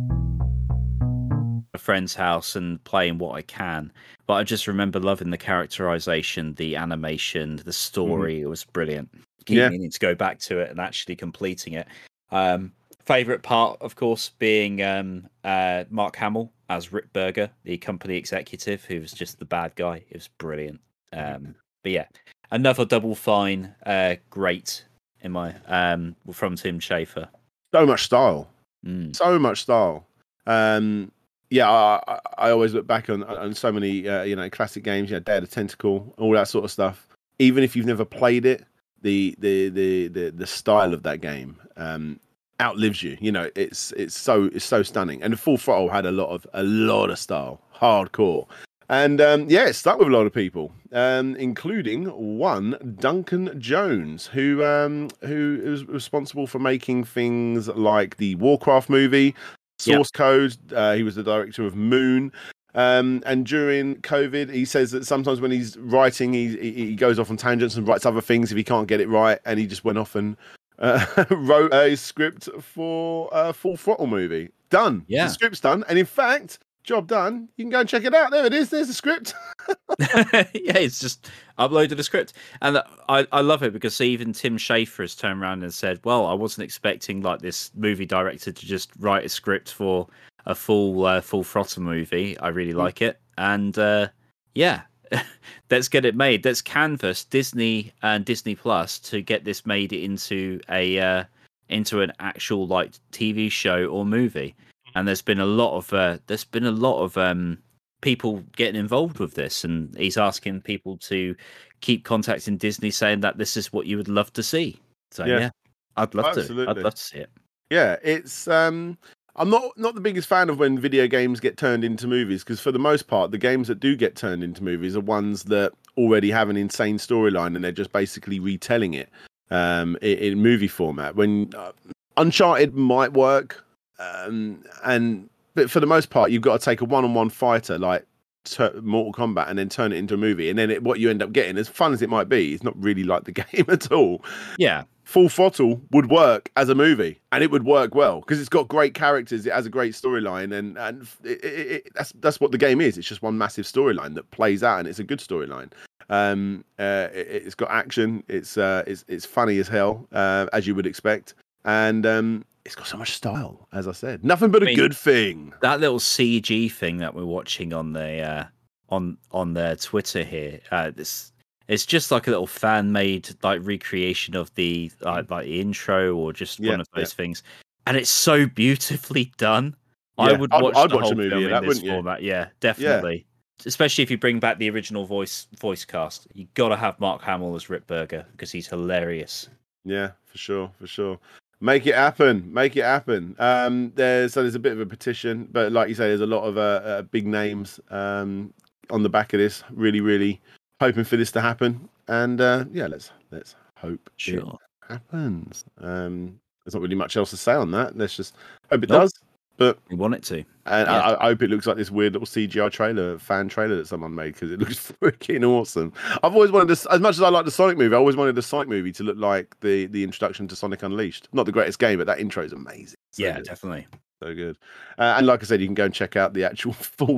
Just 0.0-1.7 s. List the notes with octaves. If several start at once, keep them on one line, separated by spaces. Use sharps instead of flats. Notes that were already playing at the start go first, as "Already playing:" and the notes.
Already playing: B2
B1 E3
B1
B1
B2
A#2 D3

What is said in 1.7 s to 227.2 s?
a friend's house and playing what I can. But I just remember loving the characterization, the animation, the story. It was brilliant. Keep Yeah. to go back to it and actually completing it. Um favorite part, of course, being um, uh, Mark Hamill as Ripburger, the company executive, who was just the bad guy. It was brilliant. Um, but yeah, another double fine, uh, great in my um, from Tim Schafer. So much style. Mm. so much style. Um, yeah, I, I, always look back on on so many uh, you know classic games, you know, Day of the Tentacle, all that sort of stuff. Even if you've never played it, the the the the, the style of that game um, outlives you. You know, it's it's so it's so stunning. And the Full Throttle had a lot of a lot of style, hardcore. And um, yeah, it stuck with a lot of people, um, including one Duncan Jones, who um, who is responsible for making things like the Warcraft movie, Yep. Source Code. Uh, he was the director of Moon. Um, and during COVID, he says that sometimes when he's writing, he, he he goes off on tangents and writes other things if he can't get it right. And he just went off and uh, wrote a script for a Full Throttle movie. Done. Yeah. the script's done. And in fact, job done. You can go and check it out. There it is. There's the script. yeah, it's just uploaded a script, and I, I love it because even Tim Schafer has turned around and said, "Well, I wasn't expecting like this movie director to just write a script for a full uh, full throttle movie. I really like it, and uh, yeah." Let's get it made. Let's canvas Disney and Disney Plus to get this made into a uh, into an actual like TV show or movie. And there's been a lot of uh, there's been a lot of um, people getting involved with this, and he's asking people to keep contacting Disney, saying that this is what you would love to see. So Yeah. yeah, I'd love to. I'd love to see it. Yeah, it's um I'm not not the biggest fan of when video games get turned into movies because for the most part the games that do get turned into movies are ones that already have an insane storyline and they're just basically retelling it um in, in movie format. When uh, Uncharted might work um and but for the most part you've got to take a one-on-one fighter like tur- Mortal Kombat and then turn it into a movie and then it, what you end up getting as fun as it might be it's not really like the game at all Yeah, Full Throttle would work as a movie, and it would work well because it's got great characters. It has a great storyline, and and it, it, it, that's that's what the game is. It's just one massive storyline that plays out, and it's a good storyline. Um, uh, it, it's got action. It's uh, it's it's funny as hell, uh, as you would expect, and um, it's got so much style. As I said, nothing but a I mean- good thing. that little CG thing that we're watching on the uh, on on their Twitter here. Uh, this it's just like a little fan made like recreation of the like, like the intro or just Yeah, one of those things, and it's so beautifully done. I Yeah, would I'd- watch I'd the watch a whole movie film in that, this wouldn't you? format. Yeah, definitely. Especially if you bring back the original voice voice cast, you got to have Mark Hamill as Ripburger because he's hilarious. Yeah, for sure, for sure. Make it happen. Make it happen. Um, there's so there's a bit of a petition, but like you say, there's a lot of uh, uh, big names um, on the back of this. Really, really hoping for this to happen. And uh, yeah, let's let's hope it Sure. happens. Um, there's not really much else to say on that. Let's just hope it Nope. does. But we want it to? and Yeah. I, I hope it looks like this weird little CGI trailer, fan trailer that someone made because it looks freaking awesome. I've always wanted this, as much as I like the Sonic movie, I always wanted the Sonic movie to look like the the introduction to Sonic Unleashed. Not the greatest game, but that intro is amazing. So yeah, good. definitely. so good. Uh, and like I said, you can go and check out the actual full